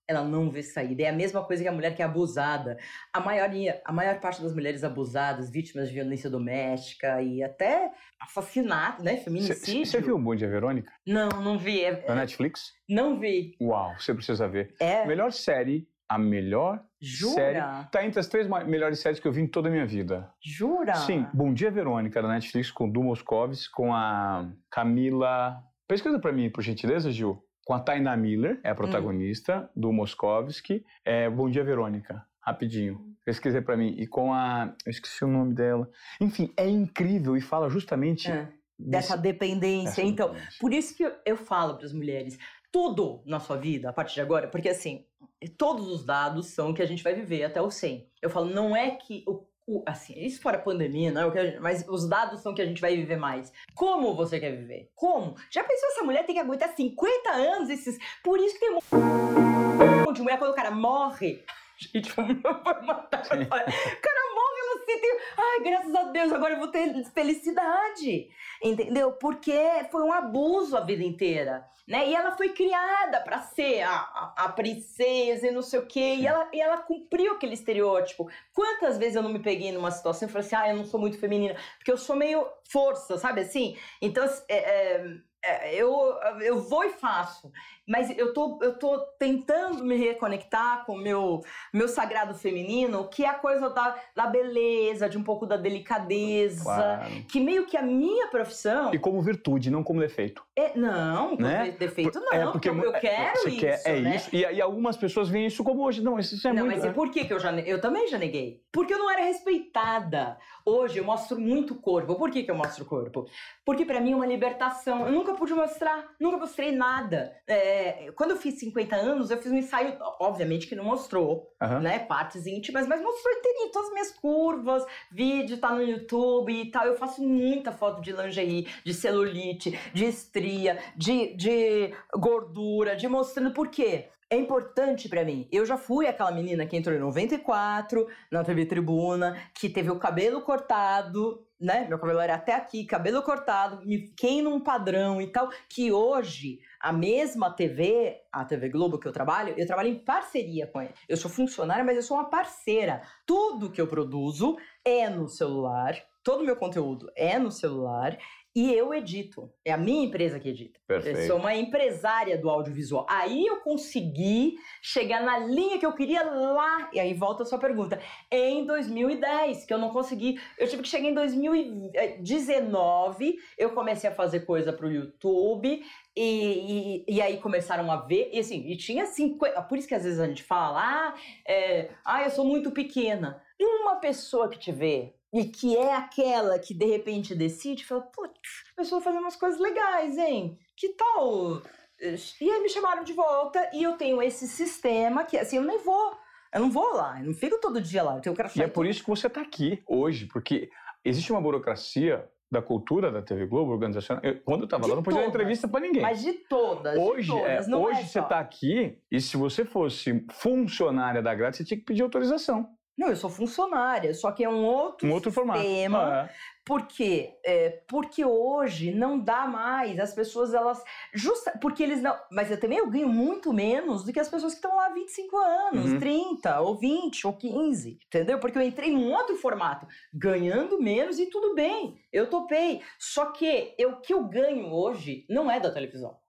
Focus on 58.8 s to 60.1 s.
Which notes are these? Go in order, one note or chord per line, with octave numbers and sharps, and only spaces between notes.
B2 A#3 D#4 A#4
B2 A#3 D#4 A#4
E3 A#3 D#4 A#4 C#5